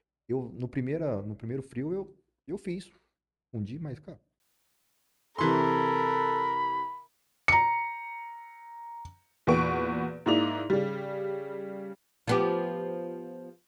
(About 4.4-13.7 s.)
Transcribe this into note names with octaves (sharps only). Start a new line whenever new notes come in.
C3 E3 A4 A#4 B5 C6
A#5 C#7
E2 A#2 F#4 B4 C#6 D7
G#2 A#3 D#4 E4 D5 F7
C#3 G3
F3 B3 G4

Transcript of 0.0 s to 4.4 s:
eu no, primeira, no primeiro frio eu, eu fiz um dia, mas, cara,